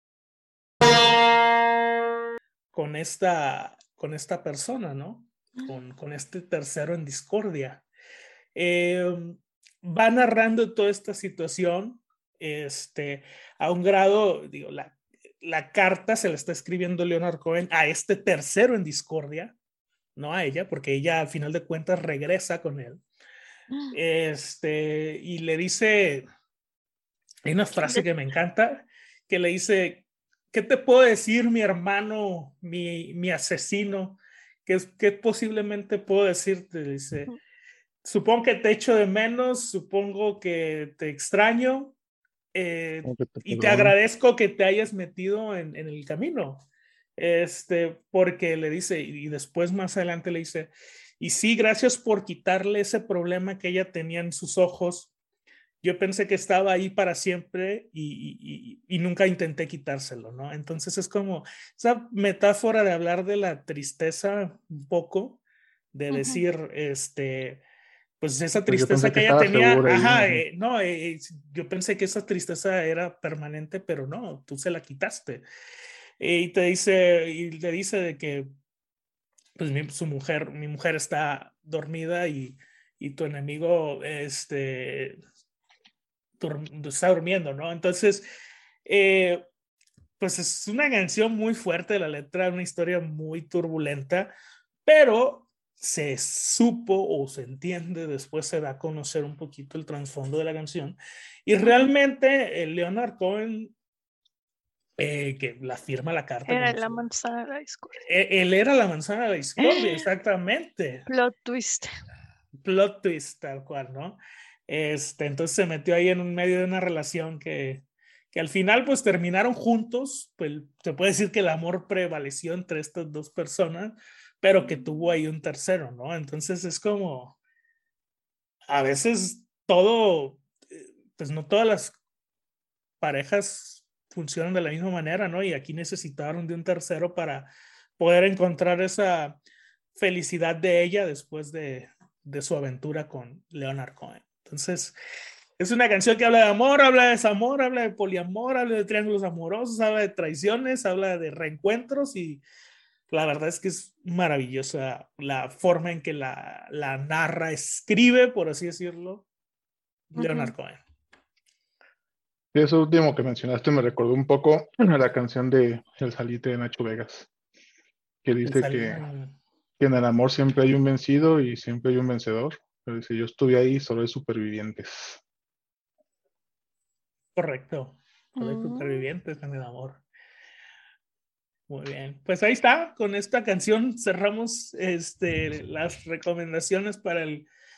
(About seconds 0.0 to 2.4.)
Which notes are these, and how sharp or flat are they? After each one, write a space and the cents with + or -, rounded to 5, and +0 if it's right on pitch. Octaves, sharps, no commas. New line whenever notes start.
A#3 +0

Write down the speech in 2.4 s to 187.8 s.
con, esta, con esta persona, ¿no? Con, con este tercero en discordia. Eh, va narrando toda esta situación este, a un grado, digo, la, la carta se la está escribiendo Leonard Cohen a este tercero en discordia, no a ella, porque ella al final de cuentas regresa con él. Este, y le dice, hay una frase que me encanta, que le dice, ¿qué te puedo decir, mi hermano, mi, mi asesino? ¿Qué, ¿Qué posiblemente puedo decirte? Dice, supongo que te echo de menos, supongo que te extraño eh, y te agradezco que te hayas metido en, en, el camino. Este, porque le dice, y después más adelante le dice, y sí, gracias por quitarle ese problema que ella tenía en sus ojos. Yo pensé que estaba ahí para siempre y, y, y nunca intenté quitárselo, ¿no? Entonces es como esa metáfora de hablar de la tristeza un poco, de decir, uh -huh. este, pues esa pues tristeza que, ella tenía, ajá, eh, no, eh, yo pensé que esa tristeza era permanente, pero no, tú se la quitaste. y te dice, y le dice de que, pues mi, su mujer, mi mujer está dormida y, y tu enemigo, este, está durmiendo, ¿no? Entonces, eh, pues es una canción muy fuerte, la letra, una historia muy turbulenta, pero se supo o se entiende, después se da a conocer un poquito el trasfondo de la canción. Y realmente el Leonard Cohen, eh, que la firma la carta. Era la manzana de la discordia. Él era la manzana de la discordia, exactamente. Plot twist. Plot twist, tal cual, ¿no? Este, entonces se metió ahí en un medio de una relación que, que al final pues terminaron juntos, pues se puede decir que el amor prevaleció entre estas dos personas, pero que tuvo ahí un tercero, ¿no? Entonces es como, a veces todo, eh, pues no todas las parejas funcionan de la misma manera, ¿no? Y aquí necesitaron de un tercero para poder encontrar esa felicidad de ella después de, de su aventura con Leonard Cohen. Entonces, es una canción que habla de amor, habla de desamor, habla de poliamor, habla de triángulos amorosos, habla de traiciones, habla de reencuentros y la verdad es que es maravillosa la forma en que la, la narra, escribe, por así decirlo, Leonard uh -huh. Cohen. Y eso último que mencionaste me recordó un poco a la canción de El Salite de Nacho Vegas, que dice que, que, en el amor siempre hay un vencido y siempre hay un vencedor. Pero dice, yo estuve ahí, solo hay supervivientes. Correcto, solo hay uh -huh. supervivientes en el amor. Muy bien, pues ahí está, con esta canción cerramos este, las recomendaciones para el,